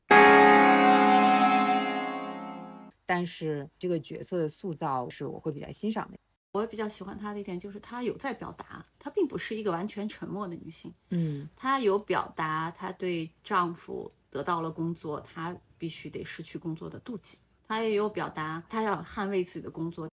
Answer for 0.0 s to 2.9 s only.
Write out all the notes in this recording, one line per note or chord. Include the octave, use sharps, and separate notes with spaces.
F3 G#3 C4 C#4 D#4 G#4 F#5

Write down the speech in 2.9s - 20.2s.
但是这个角色的塑造是我会比较欣赏的。我比较喜欢她的一点就是她有在表达，她并不是一个完全沉默的女性。嗯，她有表达她对丈夫得到了工作，她必须得失去工作的妒忌。她也有表达她要捍卫自己的工作。